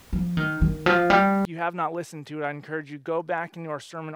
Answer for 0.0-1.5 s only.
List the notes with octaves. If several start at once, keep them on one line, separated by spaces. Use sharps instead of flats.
F3
D#3
D#3
F3
G3